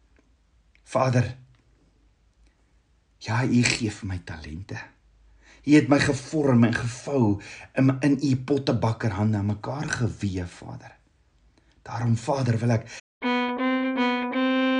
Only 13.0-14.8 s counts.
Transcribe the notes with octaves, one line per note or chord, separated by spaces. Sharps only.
B3
C4
B3
C4